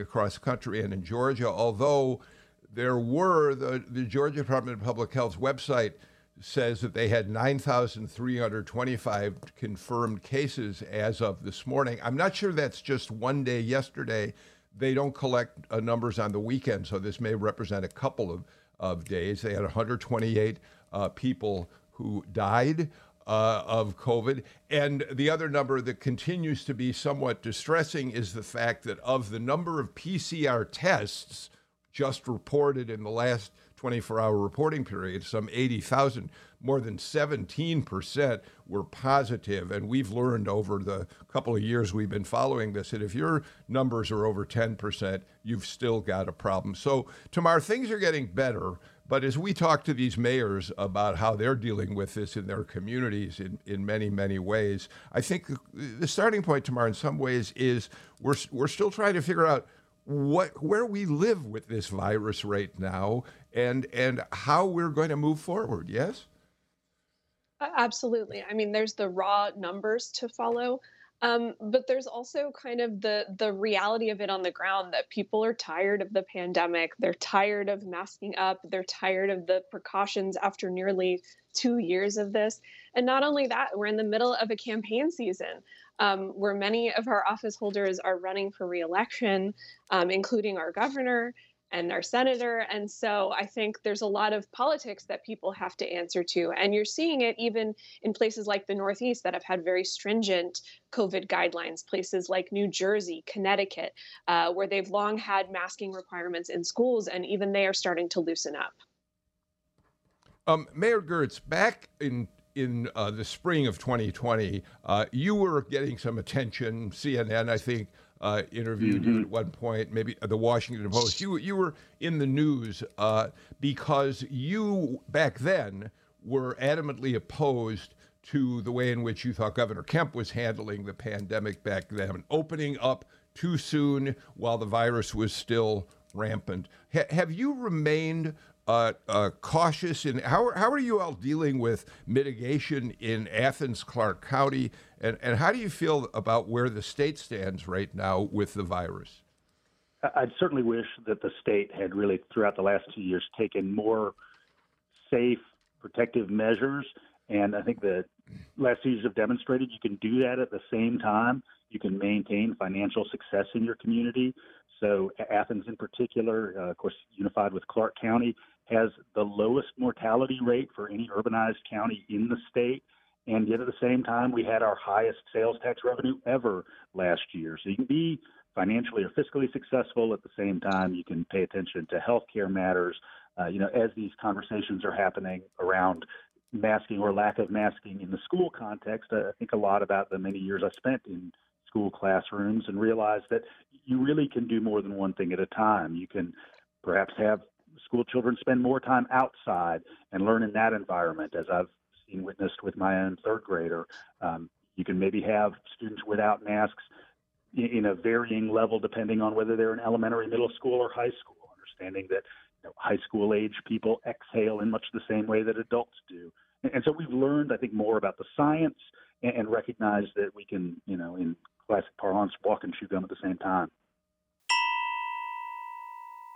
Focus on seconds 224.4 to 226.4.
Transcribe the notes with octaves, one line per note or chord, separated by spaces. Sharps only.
A#5 B5 B6 E7 F7 G7